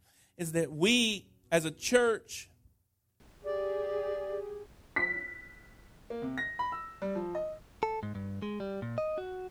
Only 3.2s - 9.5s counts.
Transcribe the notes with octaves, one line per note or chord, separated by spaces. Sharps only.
G4 G#4 D5
B6
A#3
C3
A#6
B5
E6
G3
F3
D#5
A4
G#2
G2
G#3
G3
A#2
D#5
F#4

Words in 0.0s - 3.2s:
is that we as a church